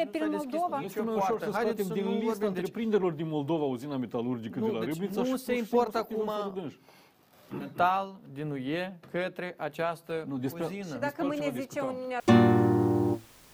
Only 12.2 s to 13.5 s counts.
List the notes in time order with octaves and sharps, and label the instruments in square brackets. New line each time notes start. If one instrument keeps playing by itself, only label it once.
[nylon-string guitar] G2 A#2 F#4 D5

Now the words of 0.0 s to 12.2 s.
Nu prin s-a deschis Moldova? nicio Este mai ușor poartă. să Haideți scoatem să din nu lista vorbim, deci- întreprinderilor din Moldova uzina metalurgică Nu, de la deci Râbnița nu și se pur și simplu importă să fim acum- măsură dânși. metal din UE către această Nu, despre- uzină. Și dacă Despre mâine altceva zice discutăm. Uniunea